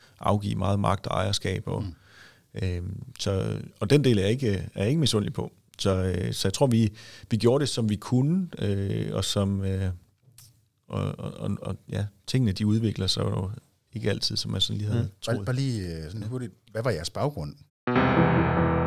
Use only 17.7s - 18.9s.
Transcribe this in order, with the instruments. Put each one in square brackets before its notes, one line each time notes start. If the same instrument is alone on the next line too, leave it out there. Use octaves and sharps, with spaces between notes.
[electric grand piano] B2
[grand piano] E1 [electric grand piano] C2 C3
[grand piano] E2
E2
E2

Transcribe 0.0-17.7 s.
afgive meget magt og ejerskab. Og, mm. øh, så, og den del er jeg ikke, er ikke misundelig på. Så, øh, så jeg tror, vi, vi gjorde det, som vi kunne, øh, og som... Øh, og, og, og, og ja, tingene de udvikler sig jo ikke altid, som man sådan lige havde mm. troet. Bare, bare lige øh, sådan hurtigt, hvad var jeres baggrund,